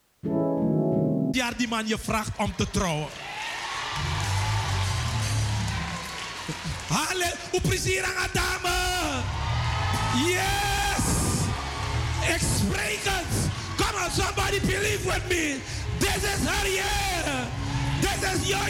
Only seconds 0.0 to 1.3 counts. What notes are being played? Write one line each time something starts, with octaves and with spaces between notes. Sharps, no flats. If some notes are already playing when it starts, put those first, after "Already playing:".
E3 G#3 C#4 E4 A4
D#3 F#3 A3
C3 D#3 G3 C4